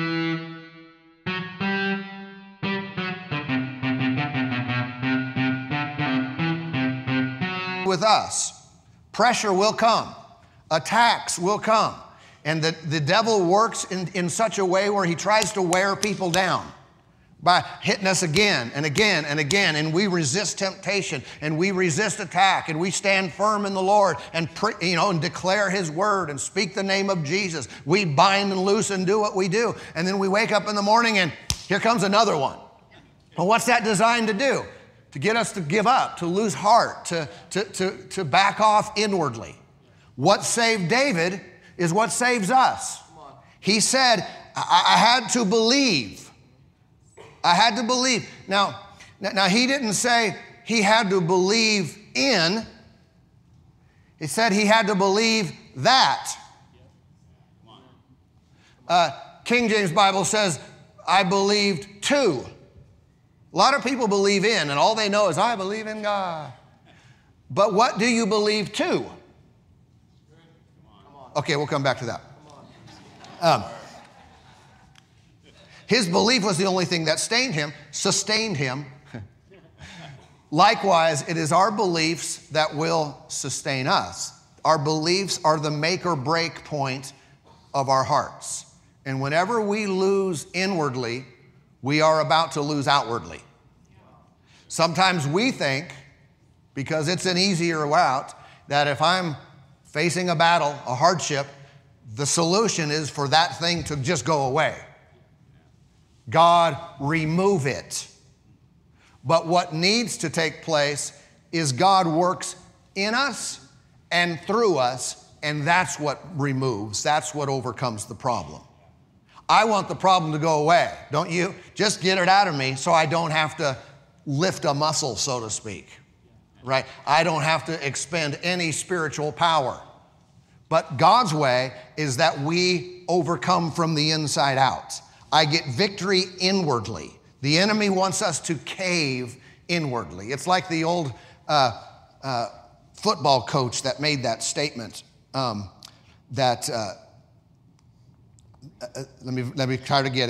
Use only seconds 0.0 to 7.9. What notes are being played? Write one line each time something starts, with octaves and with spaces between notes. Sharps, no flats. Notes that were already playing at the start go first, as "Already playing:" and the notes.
Already playing: E3
F#3
G3
G3
F#3
D3
C3
C3
C3
D3
C3
B2
B2
C3
C3
D3
D3
C3
E3
C3
C3
F#3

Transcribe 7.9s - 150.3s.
with us. Pressure will come, attacks will come. And the, the devil works in, in such a way where he tries to wear people down by hitting us again and again and again. And we resist temptation and we resist attack and we stand firm in the Lord and, pre, you know, and declare his word and speak the name of Jesus. We bind and loose and do what we do. And then we wake up in the morning and here comes another one. Well, what's that designed to do? To get us to give up, to lose heart, to, to, to, to back off inwardly. What saved David is what saves us. He said, I, I had to believe. I had to believe. Now, now, he didn't say he had to believe in, he said he had to believe that. Uh, King James Bible says, I believed too. A lot of people believe in, and all they know is, I believe in God. But what do you believe to? Okay, we'll come back to that. Um, his belief was the only thing that stained him, sustained him. Likewise, it is our beliefs that will sustain us. Our beliefs are the make or break point of our hearts. And whenever we lose inwardly, we are about to lose outwardly. Sometimes we think, because it's an easier route, that if I'm facing a battle, a hardship, the solution is for that thing to just go away. God, remove it. But what needs to take place is God works in us and through us, and that's what removes, that's what overcomes the problem. I want the problem to go away, don't you? Just get it out of me so I don't have to lift a muscle, so to speak right? I don't have to expend any spiritual power. But God's way is that we overcome from the inside out. I get victory inwardly. The enemy wants us to cave inwardly. It's like the old uh, uh, football coach that made that statement um, that, uh, uh let, me, let me try to get